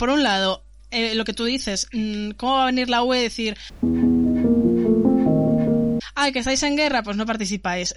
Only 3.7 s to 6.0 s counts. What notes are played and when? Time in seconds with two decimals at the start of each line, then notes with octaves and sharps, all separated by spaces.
3.83 E2
4.02 E2
4.24 D#4
4.44 A#3
4.64 F3
4.84 A3
5.05 C4
5.26 D#3
5.47 A#3
5.67 A#3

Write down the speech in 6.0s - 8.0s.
ah, que estáis en guerra, pues no participáis?